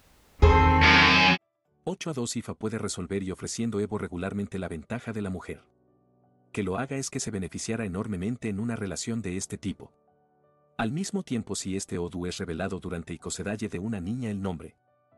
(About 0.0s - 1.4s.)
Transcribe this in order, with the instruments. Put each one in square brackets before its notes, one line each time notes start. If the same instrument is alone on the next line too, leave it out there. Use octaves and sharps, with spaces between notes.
[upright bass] E2 [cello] D#3 C4 [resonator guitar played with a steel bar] G#4 A4 C5
[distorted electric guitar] F#2